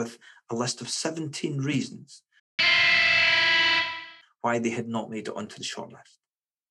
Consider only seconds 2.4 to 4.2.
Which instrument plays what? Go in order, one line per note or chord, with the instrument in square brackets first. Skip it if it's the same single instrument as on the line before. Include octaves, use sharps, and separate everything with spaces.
[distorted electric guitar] E4 F4